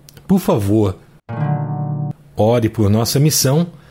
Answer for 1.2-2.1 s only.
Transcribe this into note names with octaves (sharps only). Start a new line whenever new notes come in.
A#2 D3 D#3 F#3 A3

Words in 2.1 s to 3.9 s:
ore por nossa missão,